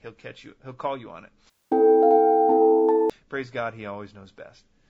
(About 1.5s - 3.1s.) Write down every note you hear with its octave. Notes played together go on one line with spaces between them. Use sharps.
C4 E4 A4 G5
F5
G5
C4 E4 A4 A5
A5